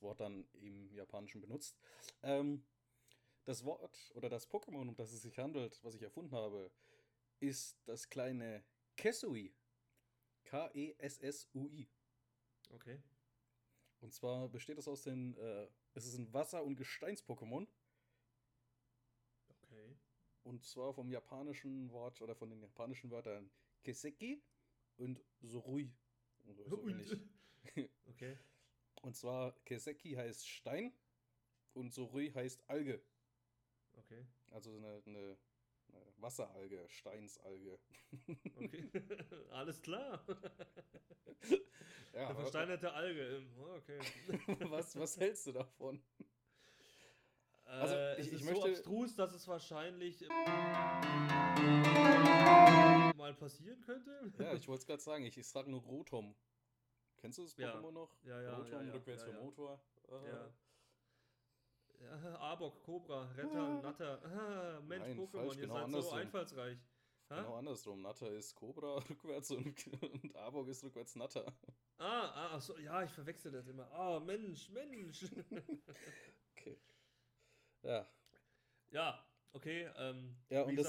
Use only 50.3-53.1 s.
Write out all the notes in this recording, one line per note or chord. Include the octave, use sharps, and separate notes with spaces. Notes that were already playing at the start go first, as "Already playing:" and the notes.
Already playing: E4
F3
F2
D3
F2
D3
E3 D4
D4
C#4
E3
E4
F2
F4
E3 E4